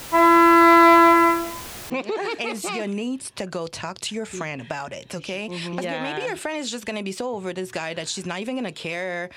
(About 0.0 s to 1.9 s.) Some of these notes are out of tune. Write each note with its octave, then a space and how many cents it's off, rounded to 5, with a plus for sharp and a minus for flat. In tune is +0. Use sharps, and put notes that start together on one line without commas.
E4 +35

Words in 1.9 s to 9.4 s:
is you need to go talk to your friend about it, okay? Because Yeah. maybe your friend is just gonna be so over this guy that she's not even gonna care.